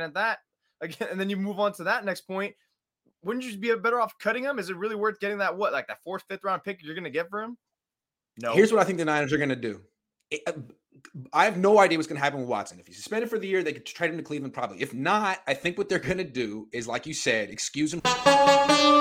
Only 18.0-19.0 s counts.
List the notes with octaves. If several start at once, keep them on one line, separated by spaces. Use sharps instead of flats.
B3
C#4
C#4
D4